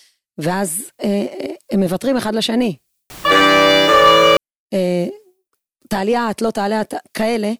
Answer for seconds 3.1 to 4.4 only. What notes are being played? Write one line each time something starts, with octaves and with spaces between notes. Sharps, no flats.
G2 E3 D5
A2 E3 D5